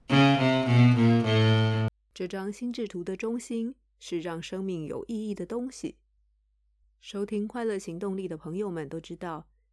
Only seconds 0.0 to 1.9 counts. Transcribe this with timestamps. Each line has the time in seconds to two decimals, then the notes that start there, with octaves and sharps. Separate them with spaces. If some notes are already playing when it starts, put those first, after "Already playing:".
0.09 C#3
0.39 C3
0.66 B2
0.96 A#2
1.24 A2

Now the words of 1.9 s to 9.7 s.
这张心智图的中心是让生命有意义的东西。收听快乐行动力的朋友们都知道，